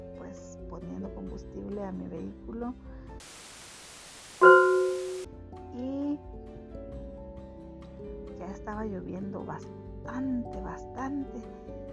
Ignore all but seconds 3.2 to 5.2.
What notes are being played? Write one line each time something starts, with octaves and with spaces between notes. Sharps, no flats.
F#4 B4 C5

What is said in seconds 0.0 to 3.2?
pues poniendo combustible a mi vehículo